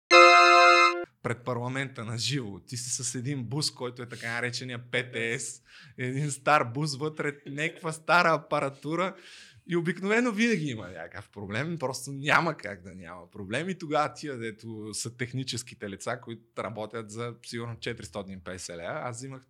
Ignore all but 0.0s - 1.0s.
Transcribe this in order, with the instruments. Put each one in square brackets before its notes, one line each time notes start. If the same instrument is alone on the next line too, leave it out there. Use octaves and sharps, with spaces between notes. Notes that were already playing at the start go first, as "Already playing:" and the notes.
[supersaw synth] F4 C5 F5 [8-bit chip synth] D#6 E6 C7